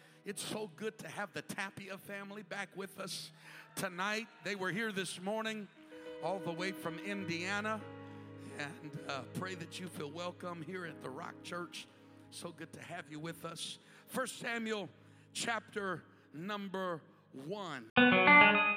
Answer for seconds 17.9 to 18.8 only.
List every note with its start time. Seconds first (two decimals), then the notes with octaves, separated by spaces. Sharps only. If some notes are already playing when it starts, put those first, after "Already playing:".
17.97 B3
18.12 F#3
18.27 D4
18.41 G#3
18.55 D#6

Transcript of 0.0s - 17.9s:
It's so good to have the Tapia family back with us tonight. They were here this morning, all the way from Indiana. And uh, pray that you feel welcome here at the Rock Church. So good to have you with us. First Samuel chapter number one.